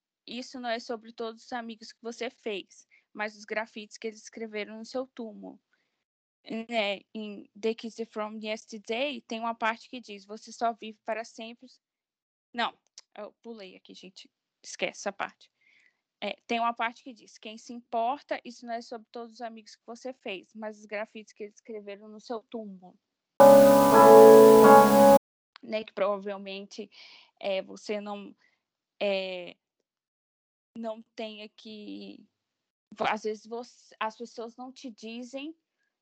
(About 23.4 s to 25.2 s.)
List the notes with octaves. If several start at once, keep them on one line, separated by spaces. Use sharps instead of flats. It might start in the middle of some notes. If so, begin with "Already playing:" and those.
Already playing: C#3 G#3 B3 D4
A3 C#4 E4 A4
G#3 C#4 F#4 C#5